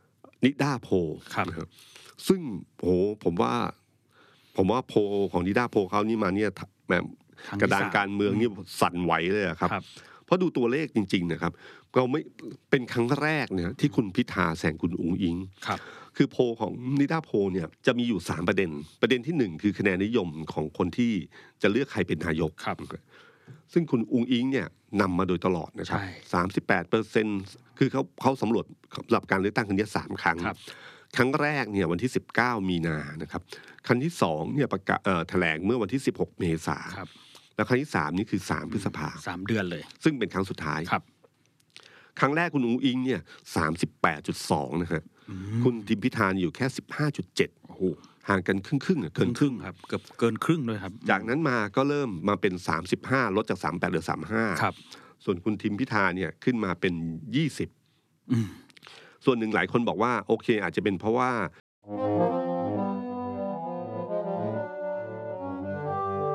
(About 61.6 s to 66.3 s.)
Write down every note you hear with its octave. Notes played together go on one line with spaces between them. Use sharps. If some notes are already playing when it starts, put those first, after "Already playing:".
G#2
G#2 C4
F3 A#3
F3 C4
F3
G#2
G3 B3
G2
G2
G2
G3
E3
F3 B3
A2
F3
F3 G#3
F3 G3
A2 G#3
F#3 D4
F#3
F#3
A2
F#3
F#3
G2 C#4
G2
D4
D3
G2 G4
G2
D3